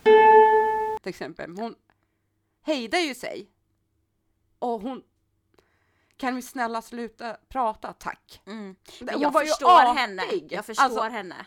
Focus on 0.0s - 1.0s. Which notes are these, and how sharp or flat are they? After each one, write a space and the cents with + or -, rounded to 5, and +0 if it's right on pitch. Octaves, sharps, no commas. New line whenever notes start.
A4 -15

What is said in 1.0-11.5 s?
till exempel. Hon hejdar ju sig. Och hon kan vi snälla sluta prata, tack. Mm. Hon jag var ju förstår artig. henne. Jag förstår Alltså, henne.